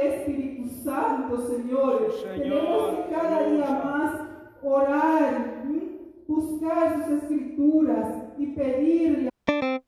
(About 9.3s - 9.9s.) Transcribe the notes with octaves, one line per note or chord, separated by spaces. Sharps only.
D4
C4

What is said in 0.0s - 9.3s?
Espíritu Santo, Señor. Señor, Tenemos que cada día más orar, buscar sus escrituras y pedirle